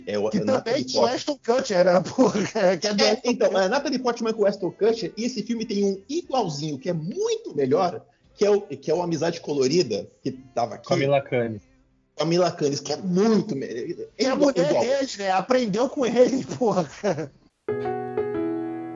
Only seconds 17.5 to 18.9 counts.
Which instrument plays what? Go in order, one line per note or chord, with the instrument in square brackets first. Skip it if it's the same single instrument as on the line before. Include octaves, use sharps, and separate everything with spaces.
[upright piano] B2 G#4
F#4
G#4
E4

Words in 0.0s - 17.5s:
É o, que também tinha o Ashton Kutcher, né? Porra, que é, é então, é Natalie Portman com o Ashton Kutcher, e esse filme tem um igualzinho, que é muito melhor, que é o, que é o Amizade Colorida, que tava aqui. Camila Canes. Camila Canes, que é muito melhor. É a mulher igual. dele, né? Aprendeu com ele, porra.